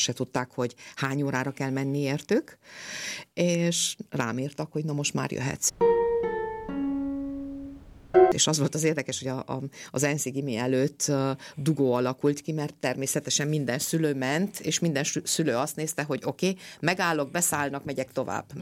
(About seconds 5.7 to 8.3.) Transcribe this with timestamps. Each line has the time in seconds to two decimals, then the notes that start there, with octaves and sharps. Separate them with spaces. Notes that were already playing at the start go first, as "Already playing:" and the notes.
5.81 A#4
6.23 A4
6.69 C#4
8.14 F4 F#4 C5 E5